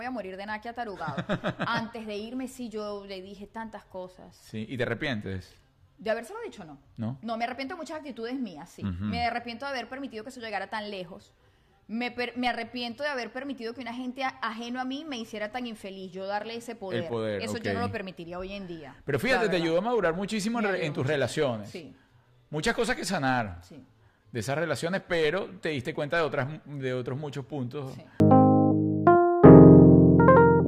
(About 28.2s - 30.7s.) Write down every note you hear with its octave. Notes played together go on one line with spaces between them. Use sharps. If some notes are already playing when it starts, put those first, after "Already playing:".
Already playing: G#2 D#3
C4
F4
F2 C3 D#3 G#4
A#4
C5
A#4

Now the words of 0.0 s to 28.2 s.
a morir de nada que atarugado. Antes de irme, sí, yo le dije tantas cosas. Sí, y te arrepientes. ¿De habérselo dicho no? No. No, me arrepiento de muchas actitudes mías, sí. Me arrepiento de haber permitido que eso llegara tan lejos. Me, per- me arrepiento de haber permitido que una gente ajeno a mí me hiciera tan infeliz. Yo darle ese poder. El poder, eso yo no lo permitiría hoy en día. Pero fíjate, te ayudó a madurar muchísimo en, tus relaciones. Sí, Muchas cosas que sanar sí. de esas relaciones, pero te diste cuenta de otras de otros muchos puntos Sí.